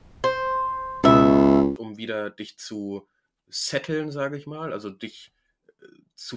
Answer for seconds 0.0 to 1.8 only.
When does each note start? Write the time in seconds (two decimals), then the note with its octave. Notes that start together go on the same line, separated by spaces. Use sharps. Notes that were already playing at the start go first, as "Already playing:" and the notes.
0.24 C5
1.04 C#2 B2 E5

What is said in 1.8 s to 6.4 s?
um wieder dich zu setteln, sage ich mal, also dich äh, zu